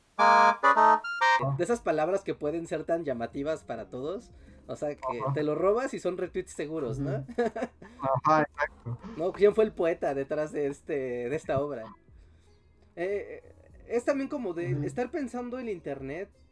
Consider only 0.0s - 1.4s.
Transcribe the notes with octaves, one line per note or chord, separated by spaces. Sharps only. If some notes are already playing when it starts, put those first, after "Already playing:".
G#3 A#3 G#5 D6
C#4 G#4 B4 D5
A3 D#4
F6
C5 A#5 C6 D6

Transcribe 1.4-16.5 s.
de esas palabras que pueden ser tan llamativas para todos. O sea, que te lo robas y son retweets seguros, ¿no? Ajá, exacto. ¿No? ¿Quién fue el poeta detrás de, este, de esta obra? Eh, es también como de estar pensando el internet